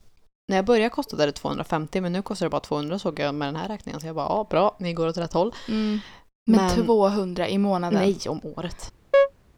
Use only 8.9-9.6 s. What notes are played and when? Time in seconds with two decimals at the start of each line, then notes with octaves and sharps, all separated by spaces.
9.14 C#5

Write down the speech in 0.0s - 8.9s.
När jag började kostade det 250 men nu kostar det bara 200 såg jag med den här räkningen. Så jag bara, ja bra, ni går åt rätt håll. Mm. Men, Men- 200 i månaden Nej, om året.